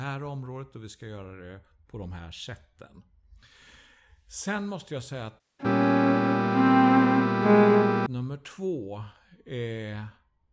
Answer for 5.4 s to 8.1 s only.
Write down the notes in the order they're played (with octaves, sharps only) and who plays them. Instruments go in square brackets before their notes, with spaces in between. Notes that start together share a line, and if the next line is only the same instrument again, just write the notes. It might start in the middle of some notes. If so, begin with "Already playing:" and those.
[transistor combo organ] A#2 G3 B3 E4 G4 [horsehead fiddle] C#4
[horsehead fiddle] C4
G#3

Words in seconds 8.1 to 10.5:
nummer två är